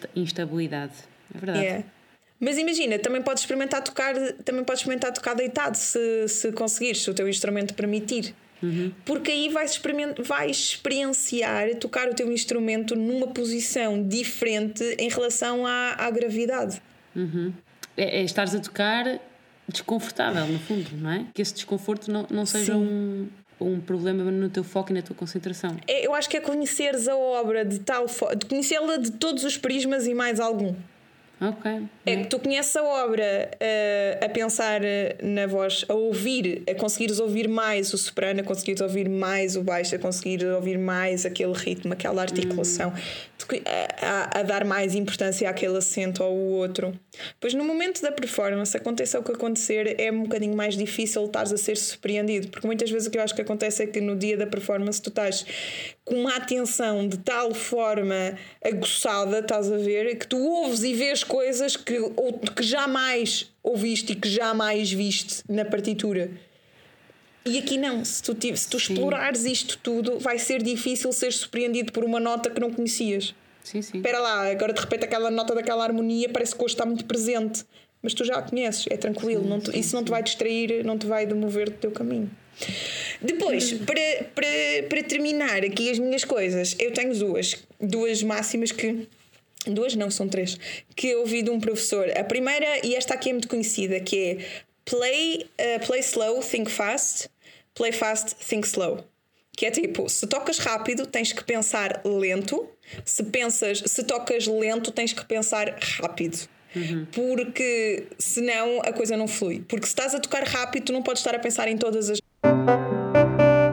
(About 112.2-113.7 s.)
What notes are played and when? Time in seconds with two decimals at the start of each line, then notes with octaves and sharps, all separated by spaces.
112.43 C3 D4
112.67 B3 C4
112.91 G3
113.14 C2 D4
113.38 C3 D4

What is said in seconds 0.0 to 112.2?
instabilidade. É verdade. Yeah. Mas imagina, também podes experimentar tocar, também podes experimentar tocar deitado, se, se conseguires, se o teu instrumento permitir. Uhum. Porque aí vais, vais experienciar tocar o teu instrumento numa posição diferente em relação à, à gravidade. Uhum. É, é estares a tocar desconfortável, no fundo, não é? Que esse desconforto não, não seja um, um problema no teu foco e na tua concentração. É, eu acho que é conheceres a obra de tal forma, de conhecê-la de todos os prismas e mais algum. Ok. É que tu conheces a obra uh, a pensar eh, na voz, a ouvir, a conseguires ouvir mais o soprano, a conseguires ouvir mais o baixo, a conseguir ouvir mais aquele ritmo, aquela articulação, hum. a, a, a, dar mais importância àquele acento ou o outro. Pois no momento da performance, aconteça o que acontecer, é um bocadinho mais difícil estares a ser surpreendido, porque muitas vezes o que eu acho que acontece é que no dia da performance tu estás com uma atenção de tal forma aguçada, estás a ver, que tu ouves e vês coisas que, ou, que jamais ouviste e que jamais viste na partitura. E aqui não, se tu, se tu explorares isto tudo, vai ser difícil ser surpreendido por uma nota que não conhecias. Sim, sim. Espera lá, agora de repente aquela nota daquela harmonia parece que hoje está muito presente, mas tu já a conheces, é tranquilo, sim, não te, isso não te vai distrair, não te vai demover do teu caminho. Depois, para, para, para terminar aqui as minhas coisas, eu tenho duas, duas máximas que duas não, são três, que eu ouvi de um professor. A primeira, e esta aqui é muito conhecida, que é play, uh, play slow, think fast, play fast, think slow. Que é tipo, se tocas rápido, tens que pensar lento. Se pensas, se tocas lento, tens que pensar rápido. Uhum. Porque senão a coisa não flui. Porque se estás a tocar rápido, tu não podes estar a pensar em todas as